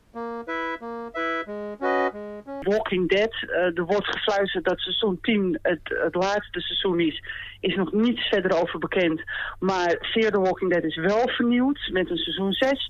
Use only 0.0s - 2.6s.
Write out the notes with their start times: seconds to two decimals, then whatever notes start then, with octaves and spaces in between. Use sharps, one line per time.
0.15 A#3
0.48 E4 B4 E5
0.81 A#3
1.15 E4 B4 E5
1.47 G#3
1.80 C#4 F#4 B4 D#5
2.13 G#3
2.47 C#4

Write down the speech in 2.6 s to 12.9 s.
Walking Dead. eh, er wordt gefluisterd dat seizoen 10 het, het laatste seizoen is. Is nog niets verder over bekend. Maar Fear the Walking Dead is wel vernieuwd met een seizoen 6.